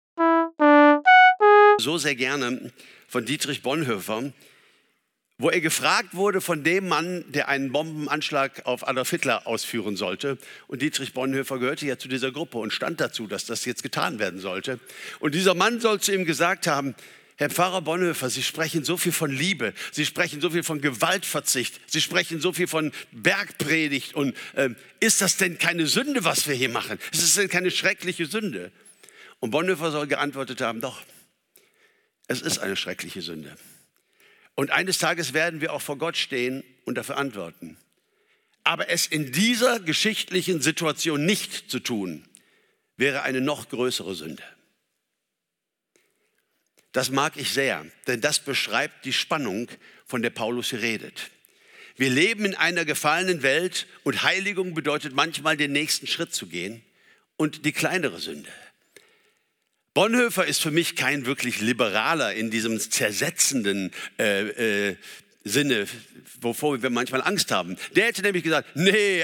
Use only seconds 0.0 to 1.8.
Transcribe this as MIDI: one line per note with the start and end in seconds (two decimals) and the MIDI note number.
0.19 0.45 64
0.61 0.95 62
1.06 1.30 78
1.41 1.74 68